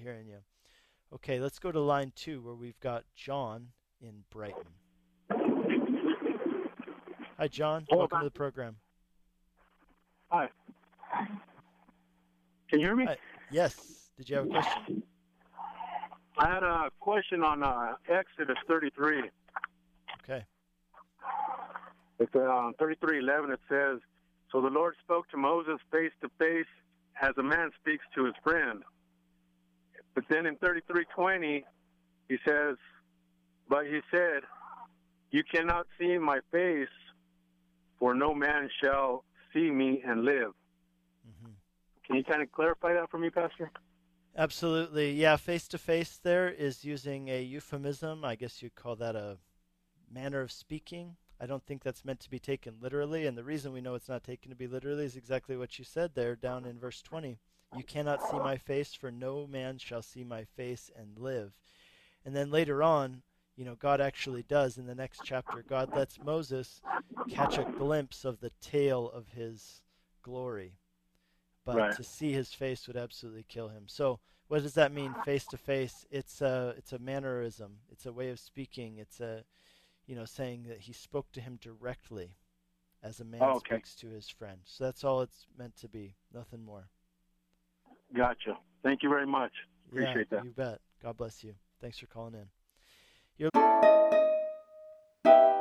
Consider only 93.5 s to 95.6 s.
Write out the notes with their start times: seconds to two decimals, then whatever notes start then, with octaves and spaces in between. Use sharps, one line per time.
93.54 C#4 E4 A4 D5
93.83 D#5
94.12 D#5
95.25 D#4 G4 B4 E5